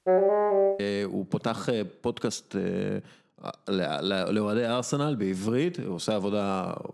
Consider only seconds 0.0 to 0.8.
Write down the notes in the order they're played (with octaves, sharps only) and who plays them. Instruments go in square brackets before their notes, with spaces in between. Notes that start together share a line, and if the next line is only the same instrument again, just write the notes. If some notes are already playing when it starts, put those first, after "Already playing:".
[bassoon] F#3
G3
G#3
G3